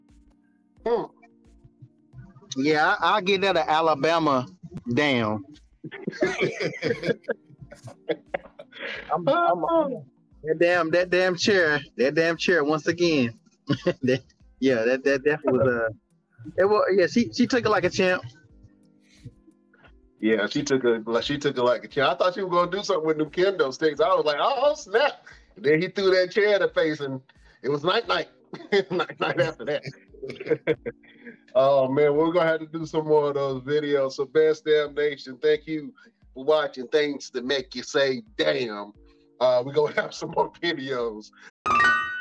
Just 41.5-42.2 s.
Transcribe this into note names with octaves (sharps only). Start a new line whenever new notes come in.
D6 D#6 F#6 A#6 E7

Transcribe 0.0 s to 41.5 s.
Hmm. Yeah, I, will get that Alabama down. I'm, I'm, that damn that damn chair, that damn chair once again. yeah, that that definitely was a. Uh, it was yeah. She she took it like a champ. Yeah, she took a like she took it like a chair. I thought she was gonna do something with kendo sticks. I was like, oh snap! And then he threw that chair in the face, and it was night night. night night after that. oh man, we're gonna have to do some more of those videos. So best damn nation, thank you for watching things that make you say damn. Uh, we're gonna have some more videos